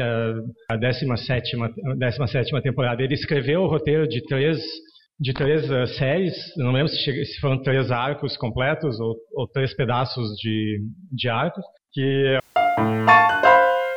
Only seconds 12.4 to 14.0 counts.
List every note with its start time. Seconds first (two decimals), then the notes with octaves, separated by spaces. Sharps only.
12.56 F5
12.77 A2
13.07 F5 A5 C#6 A6 D#7
13.29 F#6
13.43 C5 F5 B5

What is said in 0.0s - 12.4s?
a, a 17 17ª temporada. Ele escreveu o roteiro de três, de três eh, séries, não lembro se, chega- se foram três arcos completos ou, ou três pedaços de, de arcos, que é